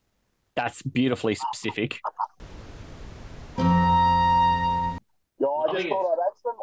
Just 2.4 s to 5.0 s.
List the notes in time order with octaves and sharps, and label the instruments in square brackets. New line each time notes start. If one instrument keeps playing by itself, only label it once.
[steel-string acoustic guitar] F2 G#2 C4 [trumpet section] A#5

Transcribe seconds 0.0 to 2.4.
That's beautifully specific.